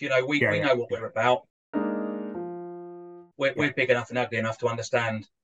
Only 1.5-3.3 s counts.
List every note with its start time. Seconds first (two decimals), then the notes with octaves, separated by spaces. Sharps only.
1.73 G#3 A#3 D4 D#4 A#4
2.35 F3